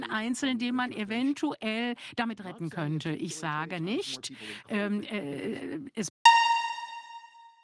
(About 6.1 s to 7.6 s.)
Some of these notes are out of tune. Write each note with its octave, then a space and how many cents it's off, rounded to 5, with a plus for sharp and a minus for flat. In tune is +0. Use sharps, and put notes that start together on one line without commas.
A#5 -10